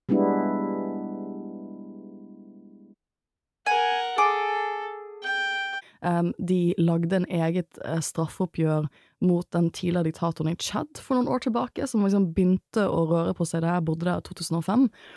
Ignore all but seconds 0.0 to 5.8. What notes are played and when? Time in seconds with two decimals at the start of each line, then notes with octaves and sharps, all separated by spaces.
0.09 G3 G#3 B3 D4 E4
3.66 A#4 F#5 G#5
4.18 G#4 A4 D6
5.23 G5